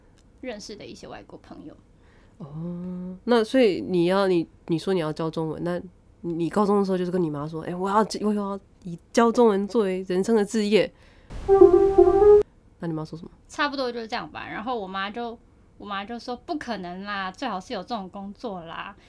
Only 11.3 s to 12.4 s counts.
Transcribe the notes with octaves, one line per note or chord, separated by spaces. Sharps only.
G4
F4
G4
F4
G4
G#4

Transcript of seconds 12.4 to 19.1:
那你妈说什么？差不多就是这样吧。然后我妈就我妈就说不可能啦，最好是有这种工作啦。